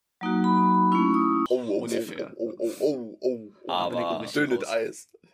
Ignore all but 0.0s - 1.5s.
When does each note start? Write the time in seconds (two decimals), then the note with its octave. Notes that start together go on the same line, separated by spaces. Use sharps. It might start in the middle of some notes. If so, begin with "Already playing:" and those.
0.21 F#3 A#3 D#4 F#4
0.44 B5
0.92 A3 C#4 E4 C#6
1.14 D#6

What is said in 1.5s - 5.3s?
Oh, oh, Ungefähr. oh, oh, oh, oh, oh. Aber- Dünnes Eis.